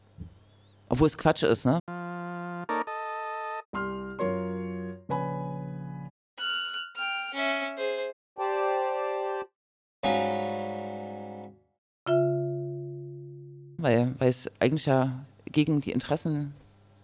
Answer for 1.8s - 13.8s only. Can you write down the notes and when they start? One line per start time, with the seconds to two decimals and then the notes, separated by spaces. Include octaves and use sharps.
1.88 F3
2.69 A#3 D#4 A4 A#4 C#5 D5
2.87 A4 D#5
3.73 C2 G4 C6 F6
4.19 F#2 F4 A#4 C#5 C6
5.09 A#1 C#3 B4 G#5 B5
6.38 F6 F#6
6.96 G5 F6
7.34 C#4 E5
7.77 G#4 C5
8.39 G4 C5 D5 G5 A5
10.03 G#2 F#3 G3 C#4 F4
12.07 C#3 F4 E5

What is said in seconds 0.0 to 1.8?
Obwohl es Quatsch ist, ne?